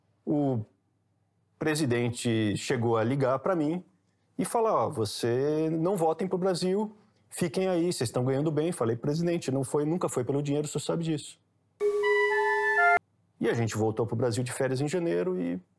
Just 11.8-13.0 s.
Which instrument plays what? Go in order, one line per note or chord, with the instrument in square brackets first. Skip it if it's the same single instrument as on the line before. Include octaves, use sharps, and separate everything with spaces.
[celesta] G#4
[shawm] B5
A5
F5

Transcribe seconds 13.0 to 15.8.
E a gente voltou para o Brasil de férias em janeiro e